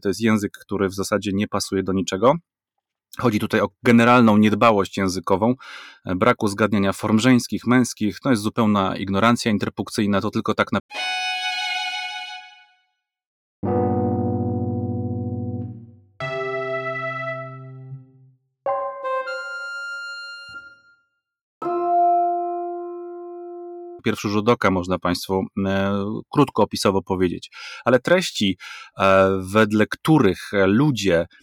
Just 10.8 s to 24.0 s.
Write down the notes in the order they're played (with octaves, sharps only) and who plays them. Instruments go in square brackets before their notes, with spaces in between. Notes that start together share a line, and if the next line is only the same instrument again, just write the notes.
[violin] F#5 G#5
[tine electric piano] G2 A#2 B3
[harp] C3 [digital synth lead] E5
[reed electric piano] C#5 G5 C6
[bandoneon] C5
F6
[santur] F4 C6 E6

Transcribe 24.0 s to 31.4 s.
pierwszy rzut oka można Państwu e, krótko opisowo powiedzieć. Ale treści, e, wedle których ludzie